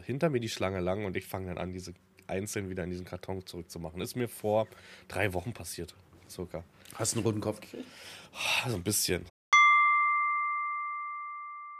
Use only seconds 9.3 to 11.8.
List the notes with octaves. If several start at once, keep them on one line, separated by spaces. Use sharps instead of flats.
D6 C7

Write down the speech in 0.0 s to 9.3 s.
Hinter mir die Schlange lang und ich fange dann an, diese einzeln wieder in diesen Karton zurückzumachen. Ist mir vor drei Wochen passiert, circa. Hast du einen roten Kopf gekriegt? Also ein bisschen.